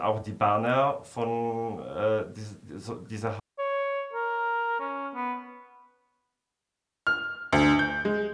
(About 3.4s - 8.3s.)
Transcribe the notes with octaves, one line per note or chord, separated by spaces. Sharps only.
C#5
A#4
C#4
B3
F6
D2
G6
G#3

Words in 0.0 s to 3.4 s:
auch die Banner von äh, dieser